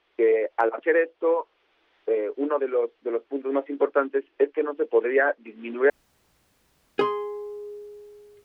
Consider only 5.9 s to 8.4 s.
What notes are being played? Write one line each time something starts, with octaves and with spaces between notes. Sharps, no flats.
G#4 C6